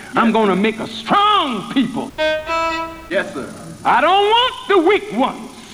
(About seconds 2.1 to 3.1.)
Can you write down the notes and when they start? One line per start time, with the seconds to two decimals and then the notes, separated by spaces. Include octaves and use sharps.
2.18 D#4
2.48 E4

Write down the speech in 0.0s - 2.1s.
I'm going to make a strong people.